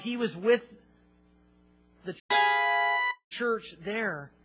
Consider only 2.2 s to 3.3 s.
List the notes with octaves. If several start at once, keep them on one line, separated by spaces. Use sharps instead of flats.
G#4 F5 G#5 B5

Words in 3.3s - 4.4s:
church there,